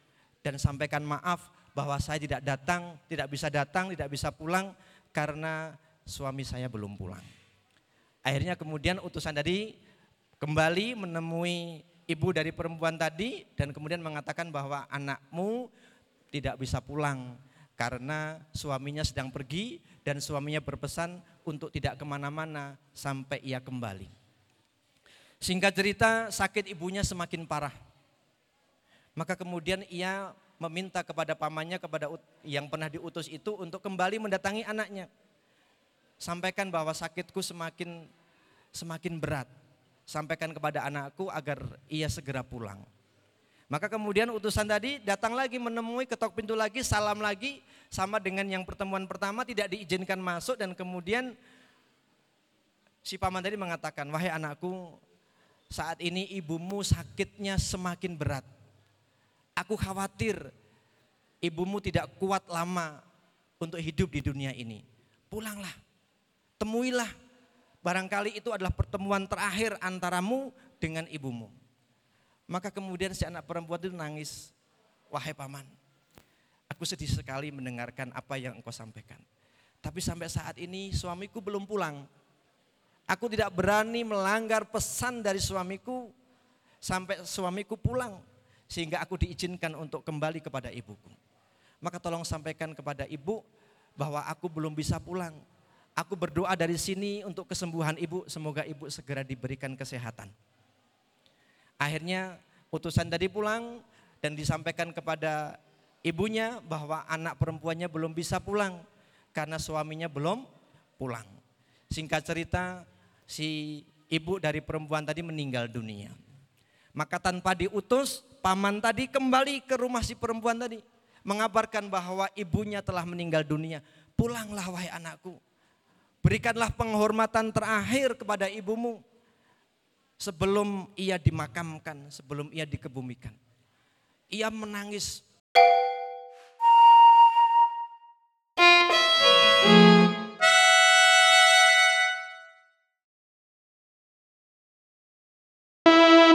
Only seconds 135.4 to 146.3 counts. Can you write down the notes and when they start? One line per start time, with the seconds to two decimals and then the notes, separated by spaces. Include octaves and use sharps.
135.55 B4 F5 G5
136.61 A#5
138.59 F4
138.92 E5
139.21 B4 C#5
139.63 F3 A3 G#4
140.42 E5 F#5
145.86 E4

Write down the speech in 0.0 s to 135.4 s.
dan sampaikan maaf bahwa saya tidak datang, tidak bisa datang, tidak bisa pulang karena suami saya belum pulang. Akhirnya kemudian utusan tadi kembali menemui ibu dari perempuan tadi dan kemudian mengatakan bahwa anakmu tidak bisa pulang karena suaminya sedang pergi dan suaminya berpesan untuk tidak ke mana-mana sampai ia kembali. Singkat cerita sakit ibunya semakin parah. Maka kemudian ia meminta kepada pamannya kepada yang pernah diutus itu untuk kembali mendatangi anaknya. sampaikan bahwa sakitku semakin semakin berat. Sampaikan kepada anakku agar ia segera pulang. Maka kemudian utusan tadi datang lagi menemui ketok pintu lagi, salam lagi sama dengan yang pertemuan pertama tidak diizinkan masuk dan kemudian si paman tadi mengatakan, "Wahai anakku, saat ini ibumu sakitnya semakin berat. Aku khawatir ibumu tidak kuat lama untuk hidup di dunia ini. Pulanglah, temuilah. Barangkali itu adalah pertemuan terakhir antaramu dengan ibumu." Maka kemudian si anak perempuan itu nangis, wahai paman, aku sedih sekali mendengarkan apa yang engkau sampaikan. Tapi sampai saat ini suamiku belum pulang. Aku tidak berani melanggar pesan dari suamiku sampai suamiku pulang. Sehingga aku diizinkan untuk kembali kepada ibuku. Maka tolong sampaikan kepada ibu bahwa aku belum bisa pulang. Aku berdoa dari sini untuk kesembuhan ibu, semoga ibu segera diberikan kesehatan. Akhirnya utusan tadi pulang dan disampaikan kepada ibunya bahwa anak perempuannya belum bisa pulang karena suaminya belum pulang. Singkat cerita, si ibu dari perempuan tadi meninggal dunia. Maka tanpa diutus, paman tadi kembali ke rumah si perempuan tadi. Mengabarkan bahwa ibunya telah meninggal dunia. Pulanglah wahai anakku. Berikanlah penghormatan terakhir kepada ibumu sebelum ia dimakamkan, sebelum ia dikebumikan. Ia menangis,